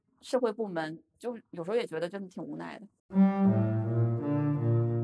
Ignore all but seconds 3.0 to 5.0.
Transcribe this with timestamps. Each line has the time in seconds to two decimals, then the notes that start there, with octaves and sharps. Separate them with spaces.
3.12 G3
3.49 A2
3.85 A#2
4.22 D3
4.58 A#2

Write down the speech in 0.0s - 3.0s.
社会部门，就有时候也觉得真的挺无奈的。